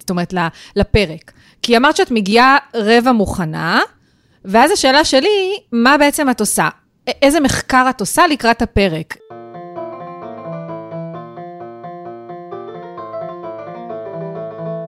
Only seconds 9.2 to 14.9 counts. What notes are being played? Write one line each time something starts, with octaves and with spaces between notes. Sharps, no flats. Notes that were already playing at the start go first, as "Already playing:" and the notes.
Already playing: A4
A#2
F3
A#2 E4
C4
F3
C4
A2 A#3
C4
E3
D4
A2 E4
E3 E4
A#2 F4
F3
A#2
F3
A#2
F3
A#2 G4
A4
F3
A#4
A2 C5
E5
F3
F4
A2 E4
D4
F3
A#3
A2 A3
G3
E3
G3
A2 A3
A3
E3
A3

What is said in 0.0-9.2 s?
זאת אומרת, לפרק. כי אמרת שאת מגיעה רבע מוכנה, ואז השאלה שלי, מה בעצם את עושה? איזה מחקר את עושה לקראת הפרק?